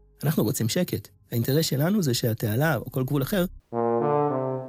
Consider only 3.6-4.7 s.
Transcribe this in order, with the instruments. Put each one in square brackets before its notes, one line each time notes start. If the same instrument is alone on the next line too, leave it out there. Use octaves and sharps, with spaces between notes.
[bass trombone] A#2
D3
C3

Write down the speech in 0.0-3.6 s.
אנחנו רוצים שקט. האינטרס שלנו זה שהתעלה, או כל גבול אחר,